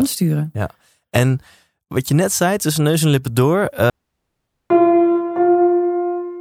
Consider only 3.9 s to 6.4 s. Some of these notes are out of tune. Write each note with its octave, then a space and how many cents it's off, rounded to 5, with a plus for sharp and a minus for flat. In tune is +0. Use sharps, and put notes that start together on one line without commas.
F4 -35
F4 +10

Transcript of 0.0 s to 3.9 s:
aansturen. En wat je net zei, tussen neus en lippen door,